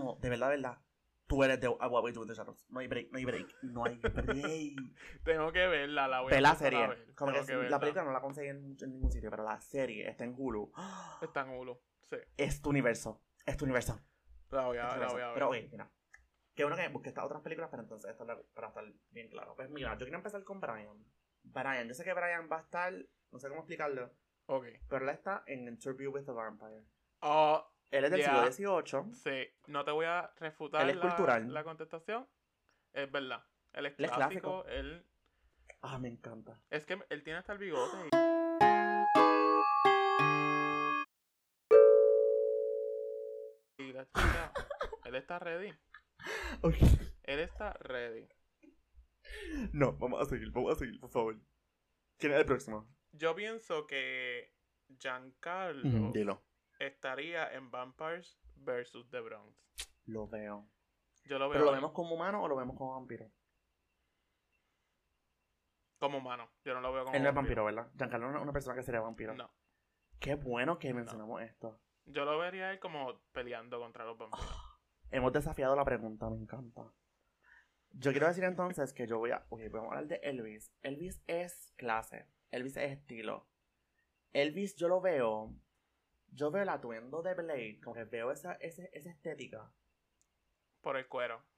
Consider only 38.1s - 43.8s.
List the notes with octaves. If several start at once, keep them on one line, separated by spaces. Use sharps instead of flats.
E4
G#3 F4 G#5
D#4 G#4 B4 C#6 D6
G4 G#6 C7 G7
D3 D#7
A4 B4 C#5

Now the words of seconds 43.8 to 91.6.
y la chica. él está ready. Él está ready. No, vamos a seguir, vamos a seguir, por favor. ¿Quién es el próximo? Yo pienso que Giancarlo Dilo. estaría en Vampires vs. The Bronx. Lo veo. Yo lo veo ¿Pero lo vemos como humano o lo vemos como vampiro? Como humano. Yo no lo veo como Él no es vampiro, ¿verdad? Giancarlo no es una persona que sería vampiro. No. Qué bueno que mencionamos esto. Yo lo vería él como peleando contra los vampiros. Hemos desafiado la pregunta, me encanta. Yo quiero decir entonces que yo voy a. Oye, vamos a hablar de Elvis. Elvis es clase. Elvis es estilo. Elvis, yo lo veo. Yo veo el atuendo de Blade, como que veo esa, esa, esa estética. Por el cuero.